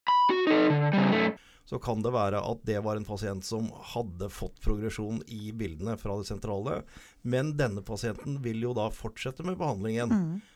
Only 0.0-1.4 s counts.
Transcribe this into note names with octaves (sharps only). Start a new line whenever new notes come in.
B5
F#4
D#4 A4
D3
C#3 G3
F#2 A3